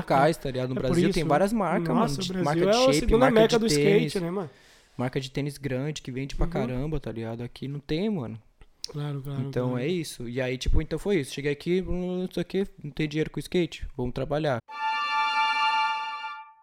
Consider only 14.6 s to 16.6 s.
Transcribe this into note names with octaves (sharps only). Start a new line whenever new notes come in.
A5 D6 F6